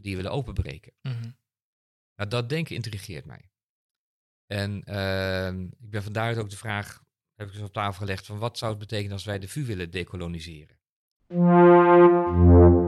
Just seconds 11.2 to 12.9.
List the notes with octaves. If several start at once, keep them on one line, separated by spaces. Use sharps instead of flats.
F3
F2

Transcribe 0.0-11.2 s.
die willen openbreken. Mhm. Nou, dat denken intrigeert mij. En ehm, ik ben vandaar ook de vraag, heb ik dus op tafel gelegd, van wat zou het betekenen als wij de VU willen decoloniseren?